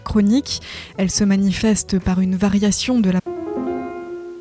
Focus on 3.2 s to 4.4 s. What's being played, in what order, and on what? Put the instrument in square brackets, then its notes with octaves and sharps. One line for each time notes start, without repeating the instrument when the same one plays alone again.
[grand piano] F4
E4
G#4
C4
F4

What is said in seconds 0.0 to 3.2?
chronique. Elle se manifeste par une variation de la